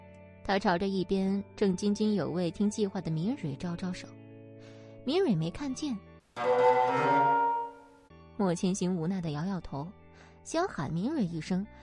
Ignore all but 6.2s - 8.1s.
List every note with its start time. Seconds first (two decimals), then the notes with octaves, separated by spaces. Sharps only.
6.36 A#2
6.44 B2 B4
6.58 B2
6.73 B2
6.87 C3 A#4
6.97 D3
7.02 C#3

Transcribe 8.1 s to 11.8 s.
莫千行无奈的摇摇头，想喊明蕊一声，